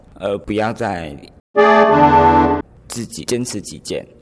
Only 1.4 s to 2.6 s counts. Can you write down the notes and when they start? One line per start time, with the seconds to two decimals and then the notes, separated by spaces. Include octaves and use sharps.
1.57 A3 G#4 D5
1.90 E2 D3 D4